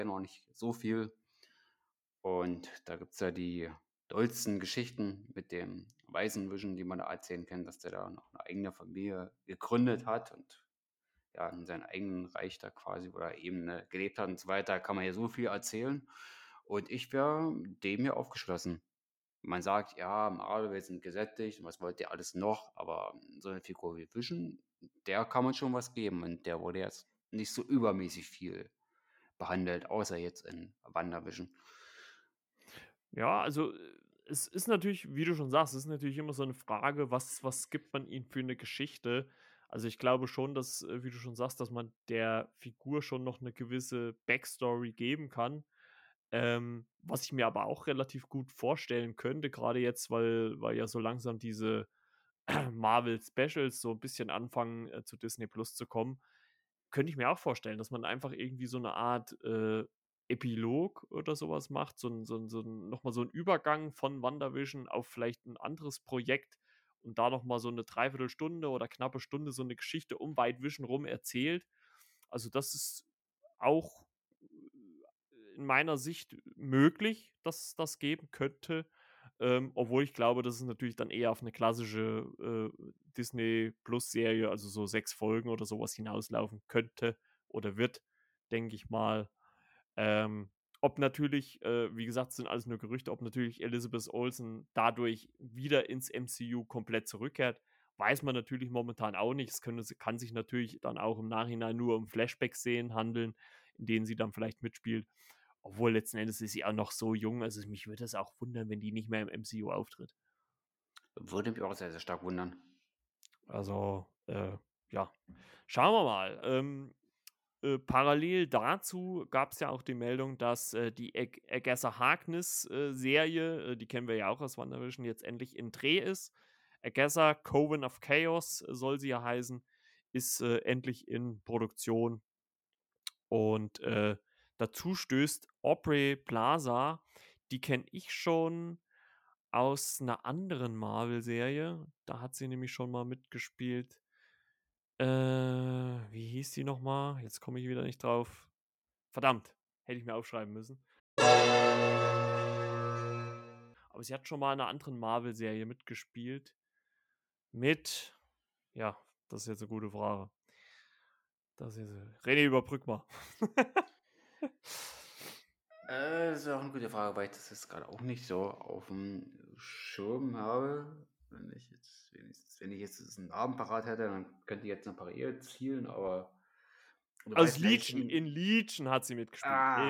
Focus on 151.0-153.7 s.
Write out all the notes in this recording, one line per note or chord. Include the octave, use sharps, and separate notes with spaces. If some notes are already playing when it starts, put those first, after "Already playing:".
A#2 A4 C#5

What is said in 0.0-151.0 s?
noch nicht so viel. Und da gibt es ja die dollsten Geschichten mit dem weißen Vision, die man da erzählen kann, dass der da noch eine eigene Familie gegründet hat und ja, in seinem eigenen Reich da quasi oder Ebene gelebt hat und so weiter, kann man ja so viel erzählen. Und ich wäre dem hier aufgeschlossen man sagt, ja, Marvel, wir sind gesättigt und was wollt ihr alles noch, aber so eine Figur wie Vision, der kann man schon was geben und der wurde jetzt nicht so übermäßig viel behandelt, außer jetzt in WandaVision. Ja, also es ist natürlich, wie du schon sagst, es ist natürlich immer so eine Frage, was, was gibt man ihm für eine Geschichte? Also ich glaube schon, dass, äh, wie du schon sagst, dass man der Figur schon noch eine gewisse Backstory geben kann. Ähm, was ich mir aber auch relativ gut vorstellen könnte, gerade jetzt, weil, weil ja so langsam diese Marvel Specials so ein bisschen anfangen äh, zu Disney Plus zu kommen, könnte ich mir auch vorstellen, dass man einfach irgendwie so eine Art äh, Epilog oder sowas macht, so, so, so nochmal so ein Übergang von WandaVision auf vielleicht ein anderes Projekt und da nochmal so eine Dreiviertelstunde oder knappe Stunde so eine Geschichte um White Vision rum erzählt. Also das ist auch in meiner Sicht möglich, dass das geben könnte. Ähm, obwohl ich glaube, dass es natürlich dann eher auf eine klassische äh, Disney Plus-Serie, also so sechs Folgen oder sowas hinauslaufen könnte oder wird, denke ich mal. Ähm, ob natürlich, äh, wie gesagt, sind alles nur Gerüchte, ob natürlich Elizabeth Olsen dadurch wieder ins MCU komplett zurückkehrt, weiß man natürlich momentan auch nicht. Es können, kann sich natürlich dann auch im Nachhinein nur um Flashback-Szenen handeln, in denen sie dann vielleicht mitspielt. Obwohl letzten Endes ist sie auch noch so jung, also mich würde es auch wundern, wenn die nicht mehr im MCU auftritt. Würde mich auch sehr, sehr stark wundern. Also, äh, ja. Schauen wir mal. Ähm, äh, parallel dazu gab es ja auch die Meldung, dass äh, die Agatha Harkness-Serie, äh, die kennen wir ja auch aus WandaVision, jetzt endlich in Dreh ist. Agatha Coven of Chaos soll sie ja heißen, ist äh, endlich in Produktion. Und äh, Dazu stößt Aubrey Plaza, die kenne ich schon aus einer anderen Marvel-Serie. Da hat sie nämlich schon mal mitgespielt. Äh, wie hieß die nochmal? Jetzt komme ich wieder nicht drauf. Verdammt, hätte ich mir aufschreiben müssen.